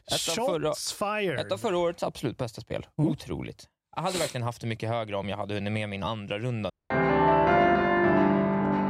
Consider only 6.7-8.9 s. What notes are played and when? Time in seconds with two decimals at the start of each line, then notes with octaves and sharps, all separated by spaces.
6.90 D2 C3 E3 C4
7.10 D4
7.28 E4
7.47 G1 G2 D3 F4
7.75 F4
8.04 A1 G2 D3 E4
8.60 G1 G2 D3